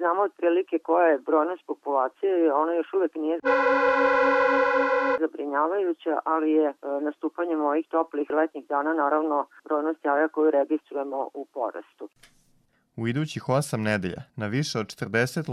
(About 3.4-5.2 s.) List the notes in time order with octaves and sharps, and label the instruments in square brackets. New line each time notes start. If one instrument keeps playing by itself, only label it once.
[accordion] C#4 B4 C5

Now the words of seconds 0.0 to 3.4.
znamo otprilike koja je brojnost populacije, ona još uvek nije